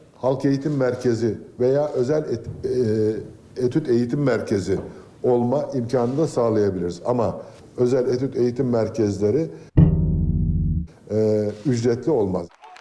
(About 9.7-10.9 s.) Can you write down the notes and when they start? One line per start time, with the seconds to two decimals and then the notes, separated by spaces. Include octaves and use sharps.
9.77 F#1 D#2 D#3 F3